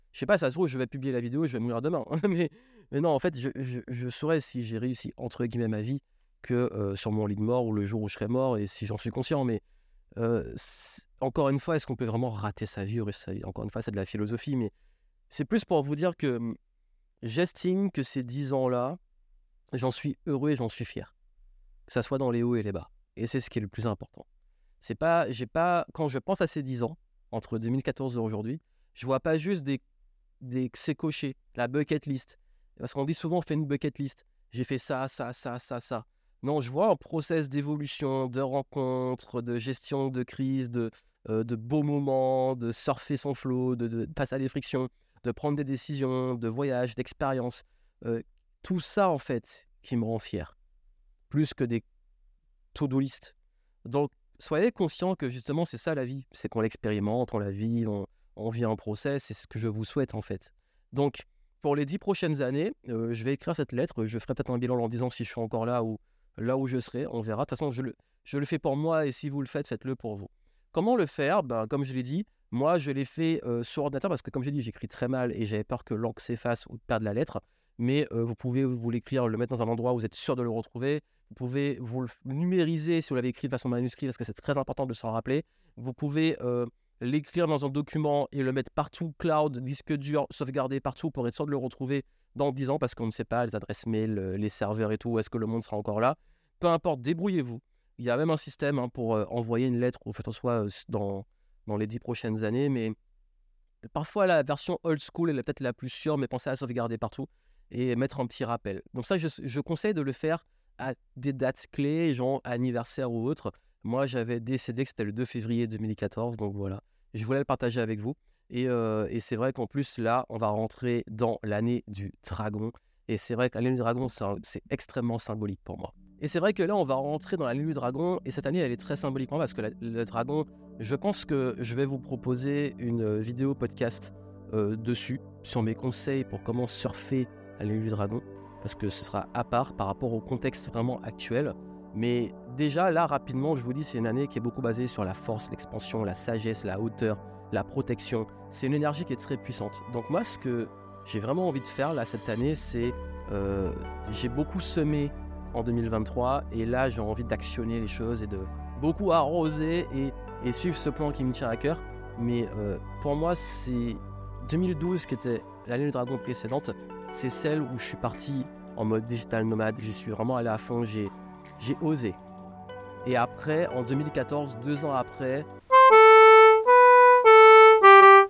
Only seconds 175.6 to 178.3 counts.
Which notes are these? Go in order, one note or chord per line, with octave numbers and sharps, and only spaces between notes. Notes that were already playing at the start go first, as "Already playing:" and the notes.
C5
A4
B4
A4
G4
G4